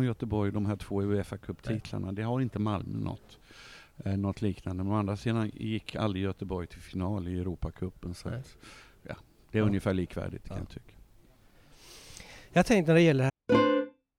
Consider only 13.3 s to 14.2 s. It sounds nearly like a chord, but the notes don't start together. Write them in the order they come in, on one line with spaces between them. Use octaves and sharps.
B4 D4 C5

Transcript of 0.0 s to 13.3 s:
Göteborg de här två Uefa Cup-titlarna. Det har inte Malmö något, eh, något liknande. Men å andra sidan gick aldrig Göteborg till final i Europacupen. Så att, ja, det är Ja. ungefär likvärdigt kan Ja. jag tycka. Jag tänkte när det gäller det